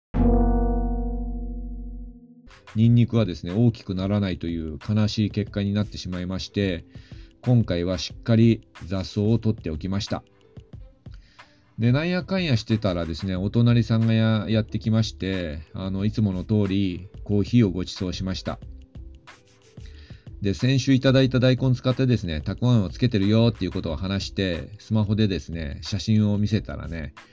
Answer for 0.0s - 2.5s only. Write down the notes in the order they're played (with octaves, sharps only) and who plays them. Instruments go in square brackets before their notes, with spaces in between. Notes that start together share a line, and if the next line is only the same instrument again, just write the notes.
[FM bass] F#1 [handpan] E3 A#3 B3